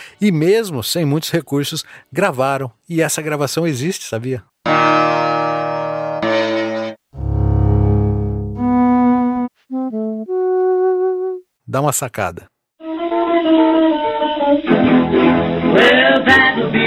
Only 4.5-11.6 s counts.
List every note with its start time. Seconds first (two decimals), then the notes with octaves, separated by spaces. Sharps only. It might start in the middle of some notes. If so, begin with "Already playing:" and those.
4.66 A#2 D#3
6.22 A2
7.17 C#2 G#2
8.60 B3
9.70 C4
9.91 A3
10.27 F#4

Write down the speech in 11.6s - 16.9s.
Dá uma sacada. Well,